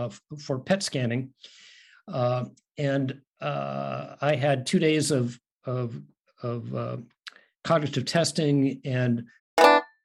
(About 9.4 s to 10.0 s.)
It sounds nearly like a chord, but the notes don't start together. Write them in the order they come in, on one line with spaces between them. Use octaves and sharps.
E3 B3 D4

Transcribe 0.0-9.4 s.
for PET scanning. and I had two days of, of, of cognitive testing and